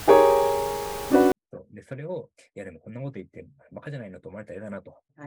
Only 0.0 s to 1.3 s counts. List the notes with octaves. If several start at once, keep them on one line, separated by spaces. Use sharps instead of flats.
G4 G#4 A#4 C#5
C#4 D4 F#4 B4